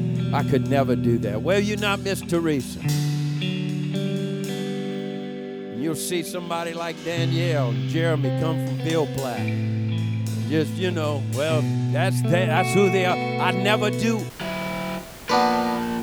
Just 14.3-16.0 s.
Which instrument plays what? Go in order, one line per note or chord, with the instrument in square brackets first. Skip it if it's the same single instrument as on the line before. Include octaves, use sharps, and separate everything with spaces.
[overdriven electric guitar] F#3 E4
[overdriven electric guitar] F3 A#3 [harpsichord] B3 D4 B4